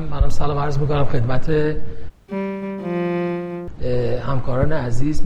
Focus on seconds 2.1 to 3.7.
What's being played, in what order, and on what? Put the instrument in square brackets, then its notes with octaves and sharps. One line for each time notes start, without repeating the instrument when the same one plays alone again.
[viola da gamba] G3
F3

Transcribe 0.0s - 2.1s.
منم سلام عرض می‌کنم خدمت